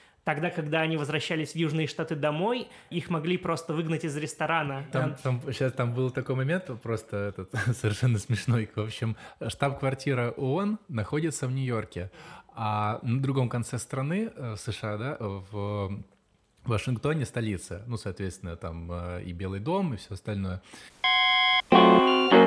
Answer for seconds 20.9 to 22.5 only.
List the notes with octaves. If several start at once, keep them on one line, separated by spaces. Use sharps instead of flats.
F#5 C6 G#6
F#3 A3 C4 F4 F#4
F6
F#2 F#3 A#3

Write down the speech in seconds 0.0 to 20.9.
Тогда, когда они возвращались в Южные Штаты домой, их могли просто выгнать из ресторана. Там, там, сейчас там был такой момент, просто этот, совершенно смешной. В общем, штаб-квартира ООН находится в Нью-Йорке, а на другом конце страны, э, в США, да, в Вашингтоне столица, ну, соответственно, там э, и Белый дом, и все остальное.